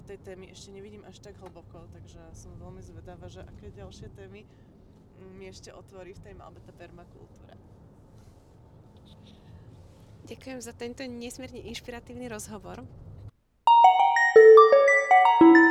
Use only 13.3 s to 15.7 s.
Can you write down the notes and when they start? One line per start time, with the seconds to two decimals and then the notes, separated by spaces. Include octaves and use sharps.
13.67 A#5
13.84 F#5
13.99 G5
14.16 A#6
14.36 A4
14.57 D6
14.72 C#5
14.88 B6
15.11 F#5
15.25 A#5
15.41 E4
15.55 A6